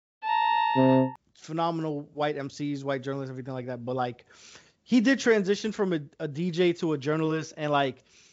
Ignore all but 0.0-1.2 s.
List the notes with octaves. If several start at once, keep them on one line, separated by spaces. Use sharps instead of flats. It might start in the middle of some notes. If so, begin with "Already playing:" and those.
A5 A#5
C3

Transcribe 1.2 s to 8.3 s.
phenomenal white MCs, white journalists, everything like that. But like, he did transition from a, a DJ to a journalist, and like,